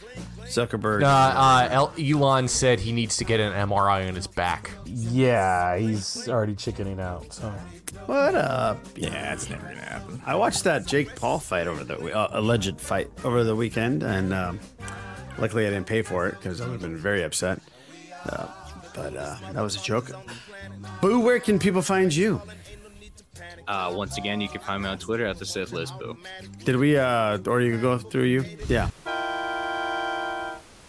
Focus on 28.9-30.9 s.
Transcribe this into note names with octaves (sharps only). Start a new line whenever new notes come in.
E4 F4 A#4 D#5 G5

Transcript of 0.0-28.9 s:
Zuckerberg. Uh, uh, El- Elon said he needs to get an MRI on his back. Yeah, he's already chickening out. So What up? Yeah, it's never gonna happen. I watched that Jake Paul fight over the uh, alleged fight over the weekend, and um, Luckily, I didn't pay for it because I would have been very upset. Uh, but uh, that was a joke. Boo, where can people find you? Uh, once again, you can find me on Twitter at the Sith List Boo. Did we? Uh, or you can go through you? Yeah.